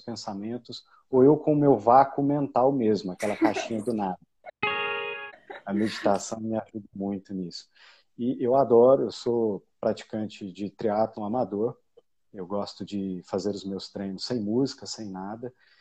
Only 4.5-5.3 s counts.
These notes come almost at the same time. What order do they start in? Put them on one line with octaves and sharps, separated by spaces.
G#4 C#5 A#4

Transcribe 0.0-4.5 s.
pensamentos, ou eu com o meu vácuo mental mesmo, aquela caixinha do nada.